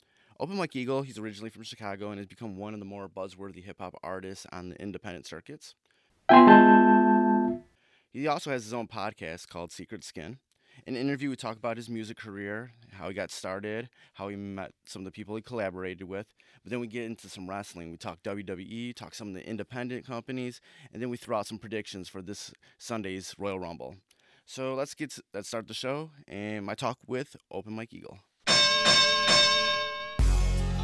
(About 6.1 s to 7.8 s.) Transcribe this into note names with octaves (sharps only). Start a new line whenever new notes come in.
B3 F4 E5 G5 G#5 C6
G#3 A5 G6